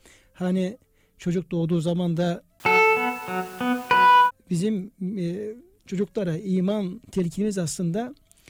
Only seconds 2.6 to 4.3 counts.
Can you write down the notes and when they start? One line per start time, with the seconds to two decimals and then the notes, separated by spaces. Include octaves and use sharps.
2.65 F#3 A4
2.97 B3
3.28 F#3
3.61 B3
3.91 F#3 B4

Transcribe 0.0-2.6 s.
hani çocuk doğduğu zaman da